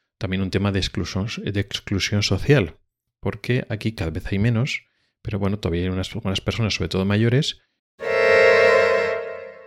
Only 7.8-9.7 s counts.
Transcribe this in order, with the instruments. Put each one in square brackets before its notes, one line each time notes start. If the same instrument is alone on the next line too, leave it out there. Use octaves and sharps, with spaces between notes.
[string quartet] A4 A#4 C5 C#5 D#5 E5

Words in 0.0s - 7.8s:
también un tema de exclusión social, porque aquí cada vez hay menos pero bueno, todavía hay unas, personas, sobre todo mayores,